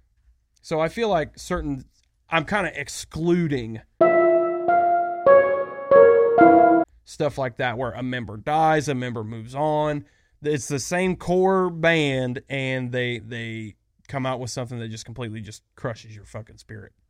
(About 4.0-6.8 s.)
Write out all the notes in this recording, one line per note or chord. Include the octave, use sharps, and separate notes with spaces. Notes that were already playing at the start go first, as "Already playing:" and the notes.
F4 E5
F5
C#5
A#4 C#5
E4 F5